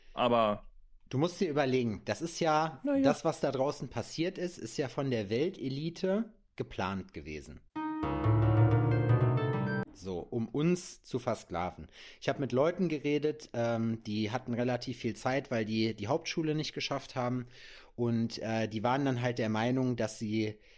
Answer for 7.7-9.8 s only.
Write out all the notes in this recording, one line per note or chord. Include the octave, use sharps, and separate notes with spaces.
D#4
C#2
A2
D2
A#2
A#2
C5
B2
C3
A4
G3
G6